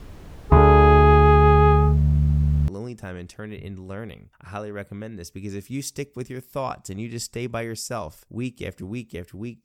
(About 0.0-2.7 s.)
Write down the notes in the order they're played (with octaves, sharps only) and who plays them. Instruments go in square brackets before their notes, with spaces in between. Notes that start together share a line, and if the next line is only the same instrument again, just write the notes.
[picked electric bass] D2 D3 [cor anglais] G#4